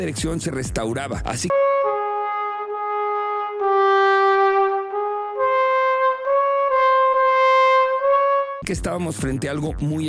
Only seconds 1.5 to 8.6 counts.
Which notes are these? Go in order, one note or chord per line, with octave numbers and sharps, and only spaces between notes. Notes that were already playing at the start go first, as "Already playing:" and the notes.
Already playing: C#5
G#4
G#4
G4
G#4
C5
C#5
C5
C5
C#5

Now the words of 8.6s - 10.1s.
que estábamos frente a algo muy